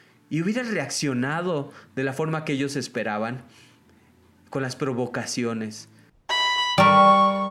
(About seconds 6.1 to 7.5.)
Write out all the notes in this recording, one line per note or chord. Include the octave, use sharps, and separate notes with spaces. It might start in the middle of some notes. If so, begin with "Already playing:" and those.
B5
G3 A#4 C#6